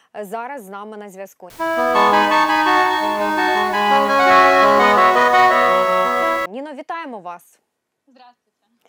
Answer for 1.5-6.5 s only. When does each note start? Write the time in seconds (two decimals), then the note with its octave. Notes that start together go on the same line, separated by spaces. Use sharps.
1.59 E4
1.77 B3
1.95 G#3 A5 C#6
2.12 D#4 G#5 B5
2.31 D#4 A5 C#6
2.48 D#4 G#5 B5
2.66 F#4 A5 C#6
2.84 D#4
3.01 G#3
3.19 D#4
3.37 F#4 A5 C#6
3.55 G#3
3.73 G#3 G#5 B5
3.90 C#4
4.08 C#4 G#5
4.19 F#5
4.26 F#4 E5 G#5
4.44 C#4
4.62 G#3
4.79 B3 D#5 F#5
4.97 F#4 C#5 E5
5.15 B3 B4 D#5
5.33 F#4 D#5 F#5
5.50 B3 C#5 E5
5.68 F#3
5.86 F#3
6.04 B3
6.21 E4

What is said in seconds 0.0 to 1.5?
е, зараз з нами на зв'язку.